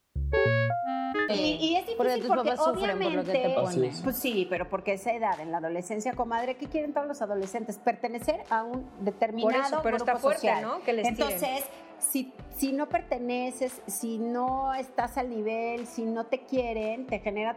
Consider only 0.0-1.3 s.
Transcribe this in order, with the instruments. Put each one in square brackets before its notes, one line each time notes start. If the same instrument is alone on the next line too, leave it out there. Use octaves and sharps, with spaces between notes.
[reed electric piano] C#2
[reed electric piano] G4 A4 [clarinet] C#5
[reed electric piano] A#2
F5
[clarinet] C4
[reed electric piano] D#4 A6 [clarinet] G#4